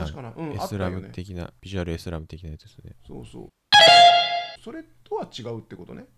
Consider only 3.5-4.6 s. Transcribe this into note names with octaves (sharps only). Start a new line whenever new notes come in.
G#5
E5
F5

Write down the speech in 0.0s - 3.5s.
かな、うん、あ S ったよね。ラム的なビジュアル S ラム的なやつですね。そうそう。